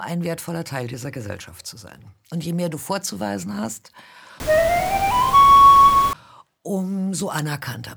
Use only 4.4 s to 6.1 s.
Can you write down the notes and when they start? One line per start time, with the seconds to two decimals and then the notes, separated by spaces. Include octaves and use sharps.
4.47 D#5
4.57 E5
4.69 F5
4.79 F#5
4.90 G5
5.00 G5
5.10 B5
5.21 C6
5.32 C#6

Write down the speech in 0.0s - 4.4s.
ein wertvoller Teil dieser Gesellschaft zu sein. Und je mehr du vorzuweisen hast,